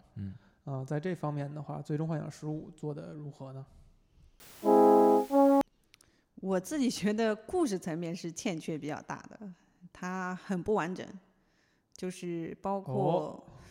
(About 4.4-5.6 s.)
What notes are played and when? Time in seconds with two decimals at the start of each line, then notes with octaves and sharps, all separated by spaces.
4.64 G#3 C4 E4 G#4
5.31 C#4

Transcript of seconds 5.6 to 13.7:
我自己觉得故事层面是欠缺比较大的，它很不完整，就是包括、哦。